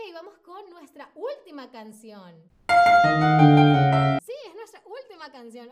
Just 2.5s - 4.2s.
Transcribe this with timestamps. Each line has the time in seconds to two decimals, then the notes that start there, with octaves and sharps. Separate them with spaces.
2.69 F5
2.86 F5
3.04 D#3 D#5
3.21 F#5
3.39 D3 G5
3.57 G5
3.74 C#3 F#5
3.92 E5